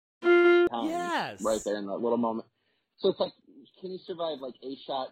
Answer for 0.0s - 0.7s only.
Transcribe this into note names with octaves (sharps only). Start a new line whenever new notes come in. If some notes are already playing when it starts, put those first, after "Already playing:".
F4